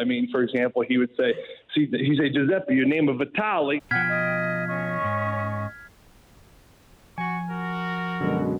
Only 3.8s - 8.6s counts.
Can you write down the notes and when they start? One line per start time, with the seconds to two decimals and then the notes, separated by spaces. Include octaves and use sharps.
3.91 B2 F3 F#5 G5 F6 G#6 B6
4.09 D#5
4.68 C#4 D#5 C#6
5.01 D#2 G#2
7.18 F3 F#4 G#5 C#6
7.49 F#4 A#4
8.21 F#2 B2 D3 G#3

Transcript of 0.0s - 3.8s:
I mean, for example, he would say, "See, he say Giuseppe, your name is Vitali.